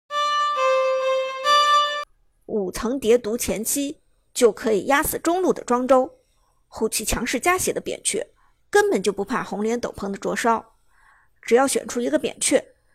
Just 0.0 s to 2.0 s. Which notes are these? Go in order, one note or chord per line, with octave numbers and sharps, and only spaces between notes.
D5
C5
C5
D5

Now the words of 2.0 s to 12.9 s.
五层叠毒前期就可以压死中路的庄周，后期强势加血的扁鹊根本就不怕红莲斗篷的灼烧。只要选出一个扁鹊，